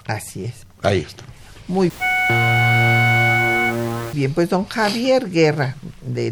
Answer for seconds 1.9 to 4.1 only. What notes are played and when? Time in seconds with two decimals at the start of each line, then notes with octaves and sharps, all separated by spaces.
2.01 F#5
2.29 A#2